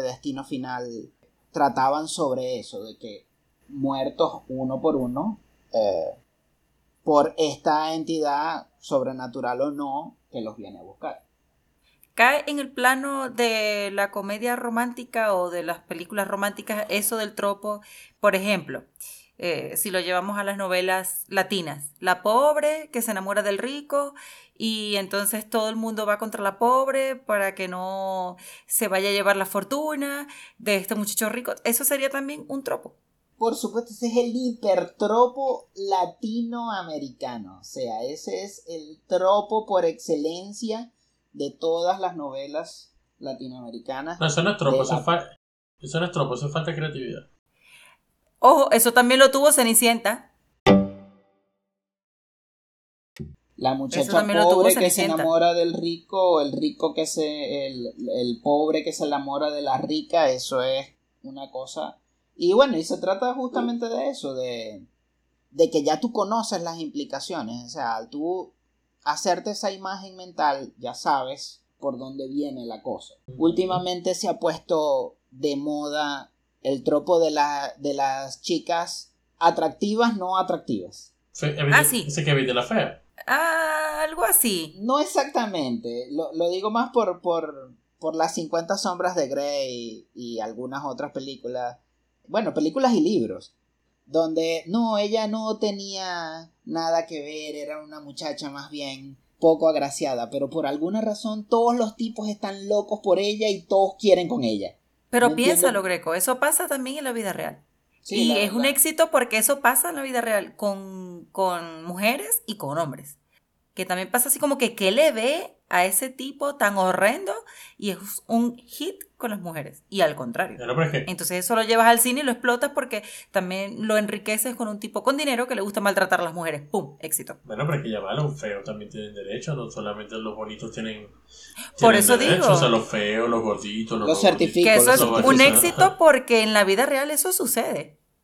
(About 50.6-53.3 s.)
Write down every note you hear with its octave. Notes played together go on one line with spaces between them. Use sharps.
G2 G4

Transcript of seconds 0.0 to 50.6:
Destino Final, trataban sobre eso, de que muertos uno por uno, eh, por esta entidad sobrenatural o no, que los viene a buscar. ¿Cae en el plano de la comedia romántica o de las películas románticas eso del tropo? Por ejemplo, eh, si lo llevamos a las novelas latinas. La pobre que se enamora del rico y entonces todo el mundo va contra la pobre para que no se vaya a llevar la fortuna de este muchacho rico. Eso sería también un tropo. Por supuesto, ese es el hipertropo latinoamericano. O sea, ese es el tropo por excelencia de todas las novelas latinoamericanas. No, eso no es tropo, eso, eso no es tropo, eso es falta de creatividad. Ojo, eso también lo tuvo Cenicienta.